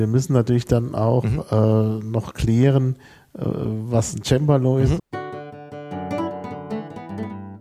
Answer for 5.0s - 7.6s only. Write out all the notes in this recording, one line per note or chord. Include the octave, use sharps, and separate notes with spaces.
D3 F#4
D3
D3
D3
F#2 D4
D3 D4
E4
F#2
B3
D3
E3 A3
E3
B3
G2
A3
B3
G2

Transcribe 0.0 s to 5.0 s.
Wir müssen natürlich dann auch mhm. äh, noch klären, was ein Cembalo ist mhm.